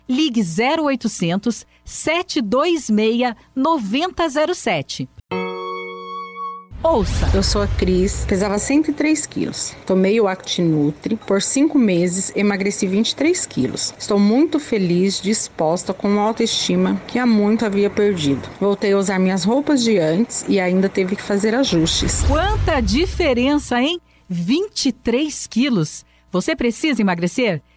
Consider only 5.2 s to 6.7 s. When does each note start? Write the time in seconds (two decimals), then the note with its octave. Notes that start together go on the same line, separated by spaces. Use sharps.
5.31 F#3 A#4 C#6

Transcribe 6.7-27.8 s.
Ouça. Eu sou a Cris, pesava 103 quilos. Tomei o Actinutri por cinco meses, emagreci 23 quilos. Estou muito feliz, disposta com uma autoestima que há muito havia perdido. Voltei a usar minhas roupas de antes e ainda teve que fazer ajustes. Quanta diferença, hein? 23 quilos. Você precisa emagrecer?